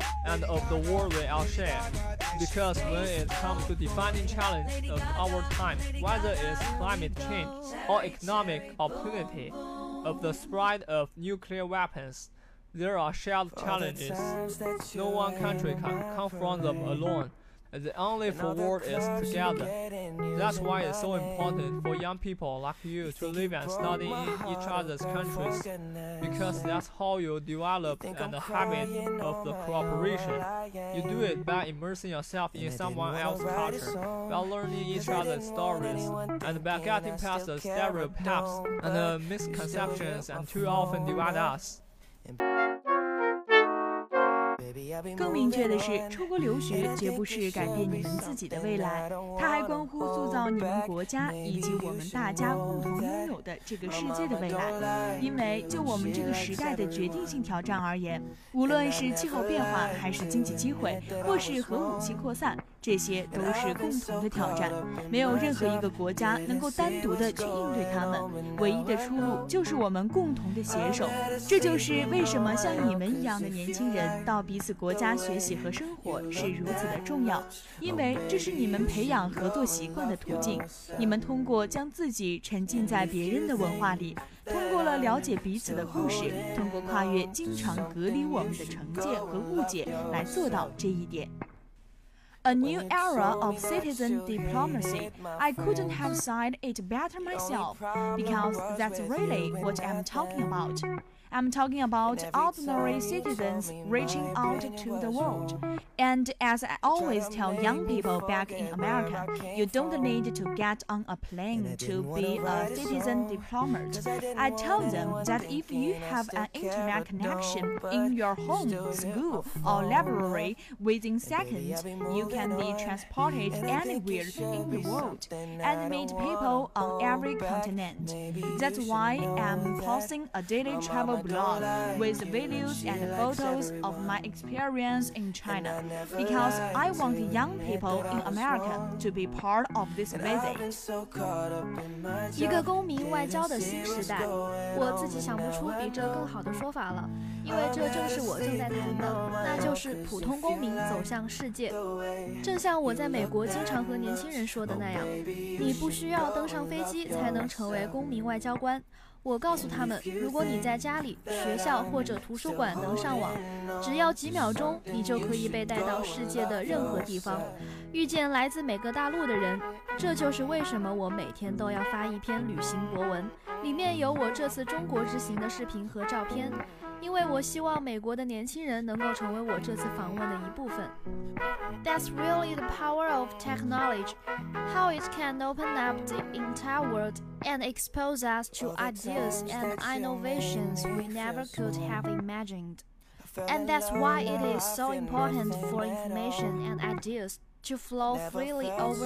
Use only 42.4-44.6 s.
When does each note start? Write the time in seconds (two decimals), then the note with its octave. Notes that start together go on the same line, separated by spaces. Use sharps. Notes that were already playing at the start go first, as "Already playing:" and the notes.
Already playing: A#3 C#4 F#4
42.54 F5
42.86 C4 F4 C#5
43.18 A#4
43.49 A3 D#4 F#4 A4
44.12 A#3 C#4 F#4 C5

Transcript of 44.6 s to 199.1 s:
更明确的是，出国留学绝不是改变你们自己的未来，它还关乎塑造你们国家以及我们大家共同拥有的这个世界的未来。因为就我们这个时代的决定性挑战而言，无论是气候变化，还是经济机会，或是核武器扩散。这些都是共同的挑战，没有任何一个国家能够单独的去应对他们。唯一的出路就是我们共同的携手。这就是为什么像你们一样的年轻人到彼此国家学习和生活是如此的重要，因为这是你们培养合作习惯的途径。你们通过将自己沉浸在别人的文化里，通过了了解彼此的故事，通过跨越经常隔离我们的成见和误解，来做到这一点。A new era of citizen diplomacy. I couldn't have said it better myself, because that's really what I'm talking about. I'm talking about ordinary citizens reaching out to the world. And as I always tell young people back in America, you don't need to get on a plane to be a citizen diplomat. I tell them that if you have an internet connection in your home, school, or library within seconds, you can be transported anywhere in the world and meet people on every continent. That's why I'm posting a daily travel blog with videos and photos of my experience in China because I want young people in America to be part of this visit. 一个公民外交的新时代，我自己想不出比这更好的说法了，因为这正是我正在谈的，那就是普通公民走向世界。正像我在美国经常和年轻人说的那样，你不需要登上飞机才能成为公民外交官。我告诉他们，如果你在家里、学校或者图书馆能上网，只要几秒钟，你就可以被带到世界的任何地方，遇见来自每个大陆的人。这就是为什么我每天都要发一篇旅行博文，里面有我这次中国之行的视频和照片。因为我希望美国的年轻人能够成为我这次访问的一部分。That's really the power of technology, how it can open up the entire world and expose us to ideas and innovations we never could have imagined. And that's why it is so important for information and ideas to flow freely over